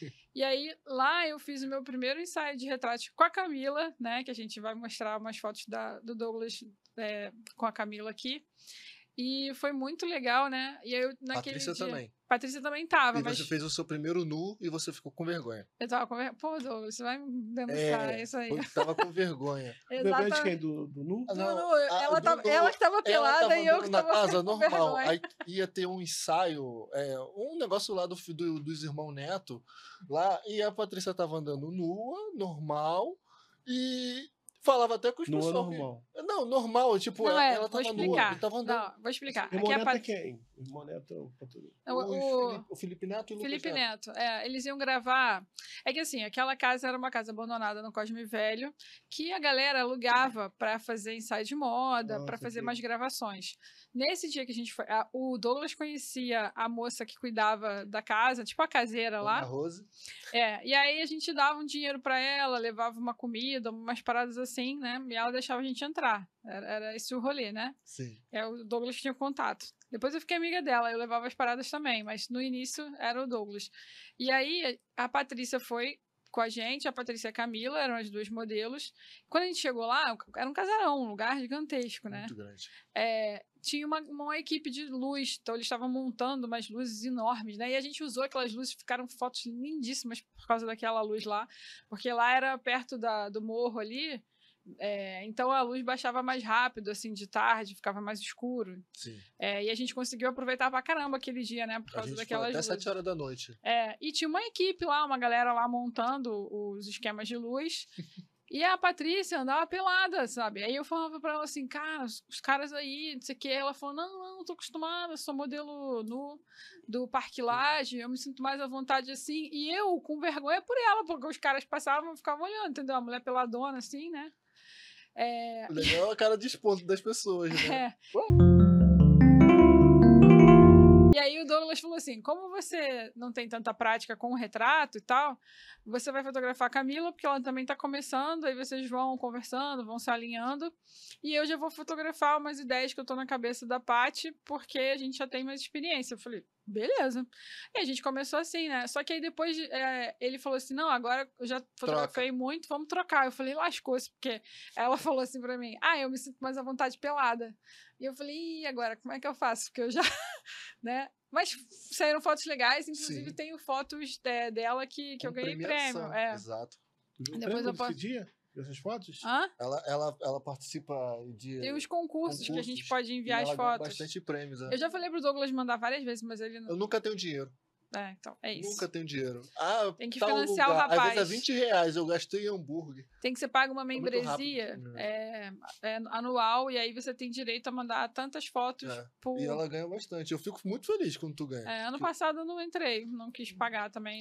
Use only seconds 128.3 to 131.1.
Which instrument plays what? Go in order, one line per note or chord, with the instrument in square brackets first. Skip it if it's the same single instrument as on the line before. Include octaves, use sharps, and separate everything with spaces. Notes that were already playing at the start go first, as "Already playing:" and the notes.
Already playing: [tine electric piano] G1 F2 C3 F4
F3
G3
D2
D3
C4
G3 E4
F4
D2 E4
D3
A#3
E3 G4
F4
G1 E4
F4
F2
G1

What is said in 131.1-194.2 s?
E aí o Douglas falou assim: como você não tem tanta prática com o retrato e tal, você vai fotografar a Camila, porque ela também está começando, aí vocês vão conversando, vão se alinhando. E eu já vou fotografar umas ideias que eu tô na cabeça da Paty, porque a gente já tem mais experiência. Eu falei, beleza. E a gente começou assim, né? Só que aí depois é, ele falou assim: não, agora eu já fotografei Troca. muito, vamos trocar. Eu falei, lascou-se, porque ela falou assim pra mim: ah, eu me sinto mais à vontade pelada. E eu falei, e agora, como é que eu faço? Porque eu já, né? Mas saíram fotos legais, inclusive Sim. tenho fotos é, dela que, que eu ganhei prêmio. É. Exato. Depois eu posso... dia? Essas fotos? Hã? Ela, ela, ela participa de. Tem os concursos, concursos que a gente pode enviar as fotos. bastante prêmios, né? Eu já falei pro Douglas mandar várias vezes, mas ele não. Eu nunca tenho dinheiro. É, então, é isso. Nunca tenho dinheiro. Ah, tem que financiar lugar. o rapaz. Às vezes é 20 reais, eu gastei em hambúrguer. Tem que você paga uma membresia né? é, é, anual e aí você tem direito a mandar tantas fotos. É. Por... E ela ganha bastante. Eu fico muito feliz quando tu ganha. É, ano que... passado eu não entrei, não quis pagar também.